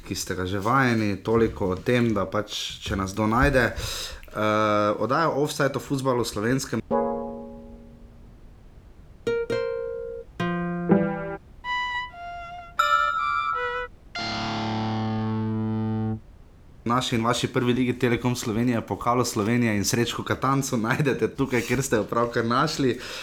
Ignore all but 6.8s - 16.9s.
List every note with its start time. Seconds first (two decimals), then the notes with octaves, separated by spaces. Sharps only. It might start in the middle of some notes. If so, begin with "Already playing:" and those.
6.91 A#3 G#4 B4 C#5
9.27 A#4
9.50 A#4 C5
10.40 F3
10.89 E3 G3
11.65 B5
12.12 F5
12.79 D5 E6 F6
13.19 D6
13.56 B4
14.16 A2 F5